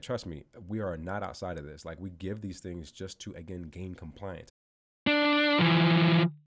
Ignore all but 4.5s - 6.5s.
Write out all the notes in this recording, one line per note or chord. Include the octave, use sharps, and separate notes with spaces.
D4
E3 F3